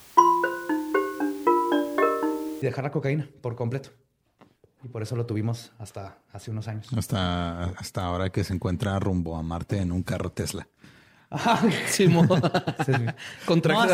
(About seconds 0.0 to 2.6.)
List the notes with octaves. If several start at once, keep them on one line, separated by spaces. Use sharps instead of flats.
F4 C6
C5
D#4
G4 C5
D4
F4 A#4
D4 D5
G4 A#4 D#5
D#4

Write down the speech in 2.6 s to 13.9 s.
dejar la cocaína por completo. Y por eso lo tuvimos hasta hace unos años. Hasta, hasta ahora que se encuentra rumbo a Marte en un carro Tesla. Simón. Con traje de Musk.